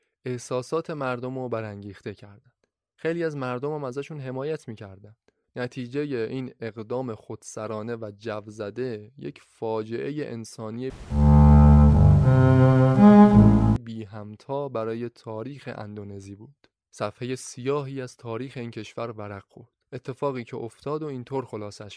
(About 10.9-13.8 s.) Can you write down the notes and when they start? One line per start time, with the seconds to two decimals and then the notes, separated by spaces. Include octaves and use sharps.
11.12 D2
11.91 G1
12.25 C3
12.99 G#3
13.36 A1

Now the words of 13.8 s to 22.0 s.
بی همتا برای تاریخ اندونزی بود. صفحه سیاهی از تاریخ این کشور ورق خورد. اتفاقی که افتاد و اینطور خلاصش